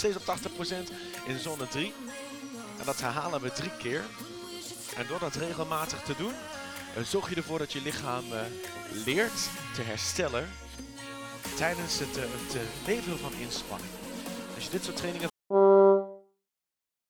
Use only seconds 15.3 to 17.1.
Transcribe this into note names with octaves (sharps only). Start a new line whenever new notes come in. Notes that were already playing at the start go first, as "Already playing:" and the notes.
G3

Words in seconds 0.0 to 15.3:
steeds op 80% in zone 3. En dat herhalen we drie keer. En door dat regelmatig te doen, eh, zorg je ervoor dat je lichaam eh, leert te herstellen tijdens het, het van inspanning. Als je dit soort trainingen